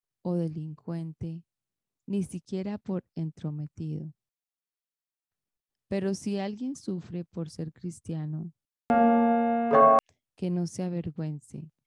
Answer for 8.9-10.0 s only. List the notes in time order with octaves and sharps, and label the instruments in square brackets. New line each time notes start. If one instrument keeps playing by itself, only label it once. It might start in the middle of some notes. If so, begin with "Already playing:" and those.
Already playing: [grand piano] A#3 [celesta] C#5 F5 A5
[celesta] A4 C#5 E5 G5 C#6